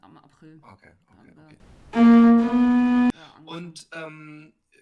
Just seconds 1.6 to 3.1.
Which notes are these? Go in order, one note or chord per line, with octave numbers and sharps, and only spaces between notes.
A#3
B3